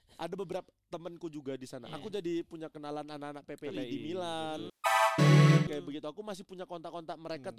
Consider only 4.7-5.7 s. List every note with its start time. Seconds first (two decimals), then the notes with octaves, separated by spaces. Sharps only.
4.84 E5 G5 A5 B5 C#6 D#6
5.18 D3 E3 F#3 C#6 B6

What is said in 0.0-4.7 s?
ada beberapa temanku juga di sana. Iya. Aku jadi punya kenalan anak-anak PPI, di PPI, Milan betul.